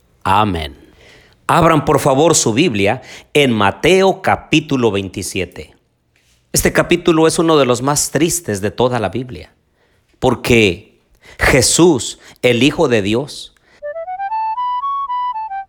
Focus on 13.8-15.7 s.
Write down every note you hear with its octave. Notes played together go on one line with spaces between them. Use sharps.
D5
E5
F#5
G5
A5
B5
C#6
B5
A5
G5